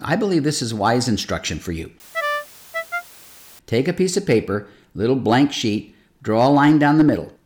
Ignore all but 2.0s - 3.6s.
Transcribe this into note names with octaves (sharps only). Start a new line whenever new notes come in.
E5
D5
E5
F5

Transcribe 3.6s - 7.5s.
Take a piece of paper, little blank sheet, draw a line down the middle.